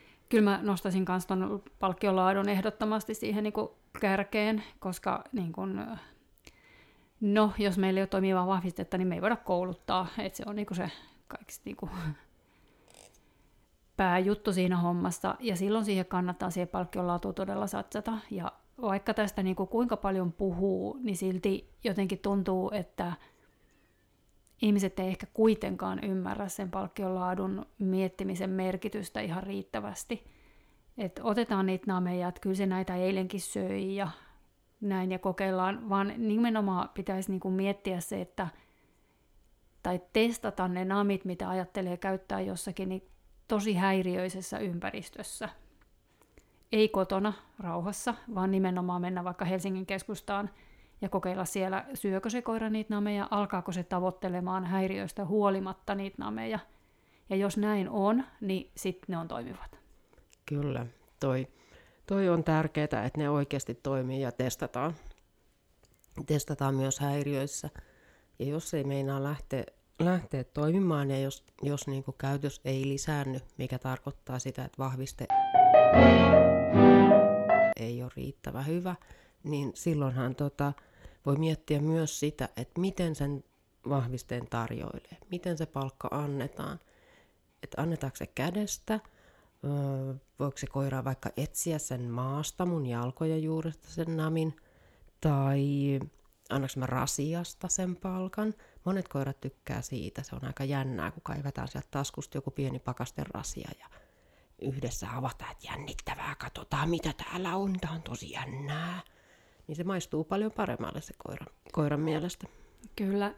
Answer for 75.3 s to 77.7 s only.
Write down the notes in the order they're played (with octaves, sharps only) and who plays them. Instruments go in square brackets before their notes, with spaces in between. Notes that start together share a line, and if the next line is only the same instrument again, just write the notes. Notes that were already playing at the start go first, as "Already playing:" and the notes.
Already playing: [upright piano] G5
F#5
D#5
[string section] F2 C3 F3 A#3 C#4 [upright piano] E5
[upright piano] D#5
[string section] G#2 E3 G3 B3
[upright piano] D#5
E5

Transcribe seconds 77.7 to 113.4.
ei ole riittävän hyvä, niin silloinhan tota, voi miettiä myös sitä, että miten sen vahvisteen tarjoilee, miten se palkka annetaan. Että annetaanko se kädestä, voiko se koira vaikka etsiä sen maasta mun jalkojen juuresta sen namin, tai annaks mä rasiasta sen palkan. Monet koirat tykkää siitä, se on aika jännää, kun kaivetaan sieltä taskusta joku pieni pakasten rasia ja yhdessä avataan, että jännittävää, katsotaan mitä täällä on, tämä on tosi jännää. Niin se maistuu paljon paremmalle se koiran, koiran mielestä. Kyllä.